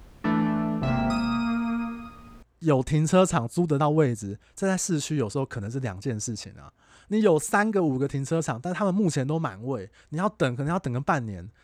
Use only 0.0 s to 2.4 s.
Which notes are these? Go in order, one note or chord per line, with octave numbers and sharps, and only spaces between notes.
E3 A3 D4
G#1 C3 A#3 E5
D#6